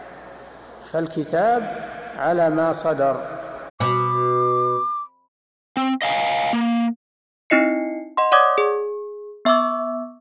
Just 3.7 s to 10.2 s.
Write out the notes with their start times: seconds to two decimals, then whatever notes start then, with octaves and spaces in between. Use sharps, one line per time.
3.80 B2 D6
5.77 C4
6.02 D#5 F5 G#5
6.53 A#3
7.50 C4 D#4 E4 D#5 C7 C#7
8.17 D#5 F#5 C6
8.32 C#5 D5 F#5 D6 D#6 G#6
8.58 G#4
9.45 B3 E5 C#6 D6 E6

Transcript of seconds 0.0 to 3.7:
فالكتاب على ما صدر